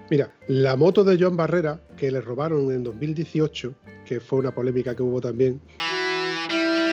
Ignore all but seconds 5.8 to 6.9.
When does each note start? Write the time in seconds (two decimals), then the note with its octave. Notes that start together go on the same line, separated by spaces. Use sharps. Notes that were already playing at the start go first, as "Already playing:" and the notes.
Already playing: E3
5.89 F#4
6.50 G3 E4